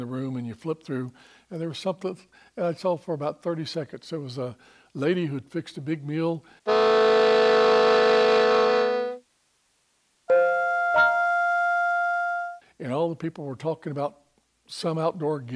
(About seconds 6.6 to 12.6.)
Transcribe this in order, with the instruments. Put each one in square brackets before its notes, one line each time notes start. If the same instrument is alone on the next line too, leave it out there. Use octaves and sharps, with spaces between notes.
[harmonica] A3 B3
[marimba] C5 [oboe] F5
[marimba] D#5 A#5 F6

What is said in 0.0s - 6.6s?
room and you flip through, and there was something and I saw for about 30 seconds. There was a lady who'd fixed a big meal,